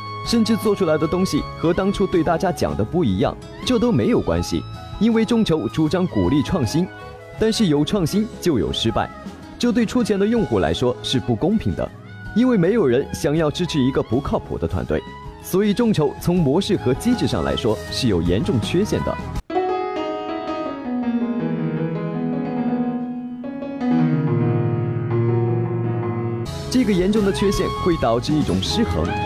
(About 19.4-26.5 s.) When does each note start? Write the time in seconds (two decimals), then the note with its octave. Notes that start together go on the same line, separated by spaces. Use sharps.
19.50 E4
19.55 F#4
19.69 G#4
19.96 D#4
20.29 E4
20.47 D#4
20.66 C#4
20.85 B3
21.03 A#3
21.21 G#3
21.40 E3
21.58 D#3
21.77 E3
21.95 G#3
22.14 B3
22.33 C#4
22.45 B3
22.57 A#3
22.68 B3
23.44 C#4
23.62 C#4
23.81 B3
23.91 E3
23.99 D#3
24.13 C#3
24.27 A#2
24.40 G#2
25.10 A#2
25.28 F#3
25.47 E3
25.65 A#2
25.84 G#2
26.03 A#2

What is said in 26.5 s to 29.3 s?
这个严重的缺陷会导致一种失衡，